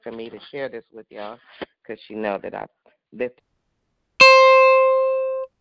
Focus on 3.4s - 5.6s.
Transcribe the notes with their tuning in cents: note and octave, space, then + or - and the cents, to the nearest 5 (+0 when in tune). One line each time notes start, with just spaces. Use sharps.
C5 +10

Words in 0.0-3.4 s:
for me to share this with y'all because she know that I lift